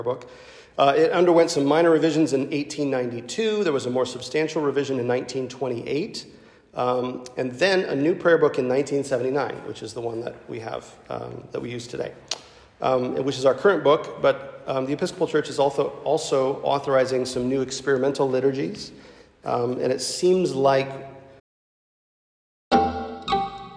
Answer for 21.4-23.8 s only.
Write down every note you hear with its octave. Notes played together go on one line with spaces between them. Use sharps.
E2 A3 C4 F5
G4 C#6 D#6